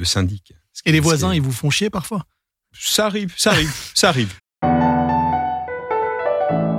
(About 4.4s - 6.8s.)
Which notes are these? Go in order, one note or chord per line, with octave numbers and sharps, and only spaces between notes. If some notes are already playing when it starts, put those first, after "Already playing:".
E2 D3 B3 D4 F#5
A5
F#5
A5
F#5
B4
B4
A4
B4
E5
D5
F#5
A1 A2 E3 A3 D4 E5